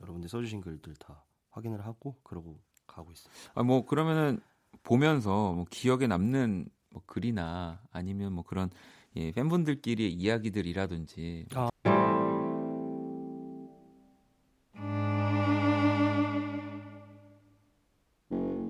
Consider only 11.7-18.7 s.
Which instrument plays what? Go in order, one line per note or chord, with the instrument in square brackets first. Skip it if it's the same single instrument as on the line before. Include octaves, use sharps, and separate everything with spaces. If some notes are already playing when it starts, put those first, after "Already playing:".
[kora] E3 G3 A3 C4
[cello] G#2 D4
[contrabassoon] F#1